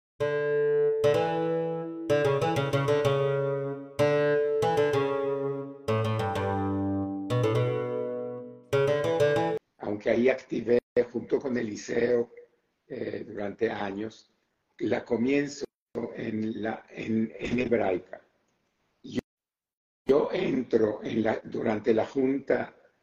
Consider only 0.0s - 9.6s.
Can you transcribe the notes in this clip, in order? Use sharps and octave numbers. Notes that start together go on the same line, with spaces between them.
D3
D3
E3
D3
C#3
E3
C#3
C#3
D3
C#3
D3
E3
D3
C#3
A2
A2
G2
G2
B2
A2
B2
C#3
D3
E3
D3
E3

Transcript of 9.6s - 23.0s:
aunque ahí activé junto con Eliseo eh, durante años, la comienzo en, la, en, hebraica. Yo, entro en la, durante la junta